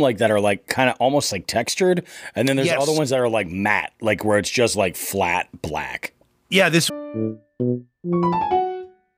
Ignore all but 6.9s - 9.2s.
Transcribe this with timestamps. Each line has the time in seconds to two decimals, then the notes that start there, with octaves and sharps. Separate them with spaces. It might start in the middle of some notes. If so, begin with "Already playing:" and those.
Already playing: D4 D5
7.15 A2
7.60 B2
8.05 F3
8.13 C#6
8.23 B5
8.32 A5
8.41 G#5
8.51 F#4 F#5